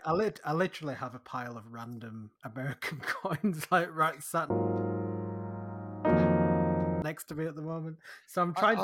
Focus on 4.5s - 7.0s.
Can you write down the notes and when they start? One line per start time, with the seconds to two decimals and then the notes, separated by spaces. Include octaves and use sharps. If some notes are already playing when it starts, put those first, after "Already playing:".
Already playing: G#2 F#3 A#3 F4 A#4
6.05 F2 D#3 F#3 A#3 D#4